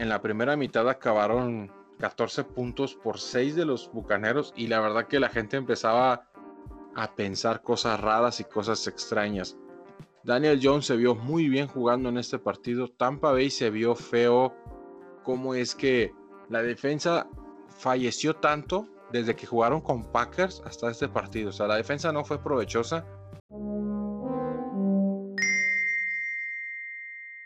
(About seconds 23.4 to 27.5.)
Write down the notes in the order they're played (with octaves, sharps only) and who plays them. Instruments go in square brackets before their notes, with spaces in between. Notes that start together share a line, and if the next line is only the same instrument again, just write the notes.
[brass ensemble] C#2 G#3
D#2 D#3 B3 C4
G3
[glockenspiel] A#6 C7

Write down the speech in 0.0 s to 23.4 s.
En la primera mitad acabaron 14 puntos por 6 de los bucaneros y la verdad que la gente empezaba a pensar cosas raras y cosas extrañas. Daniel Jones se vio muy bien jugando en este partido. Tampa Bay se vio feo. Cómo es que la defensa falleció tanto desde que jugaron con Packers hasta este partido. O sea, la defensa no fue provechosa.